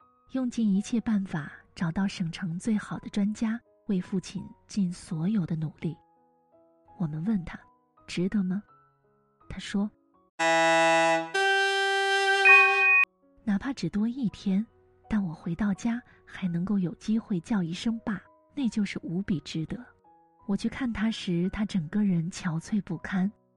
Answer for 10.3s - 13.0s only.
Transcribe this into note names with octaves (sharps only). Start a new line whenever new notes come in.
E3
G4
C#6 A#6 D#7